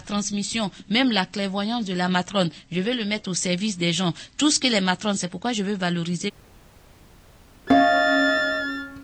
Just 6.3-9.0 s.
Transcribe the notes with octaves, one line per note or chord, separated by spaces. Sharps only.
C#4 D#5 F5 F6 A6